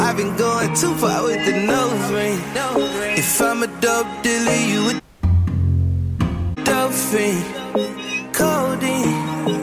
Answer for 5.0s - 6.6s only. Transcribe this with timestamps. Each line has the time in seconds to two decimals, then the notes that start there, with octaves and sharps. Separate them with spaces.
5.23 F2
5.47 F1
6.19 D1 F2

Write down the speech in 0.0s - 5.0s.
I've been going too far with the nose ring. If I'm a dope dealer, you a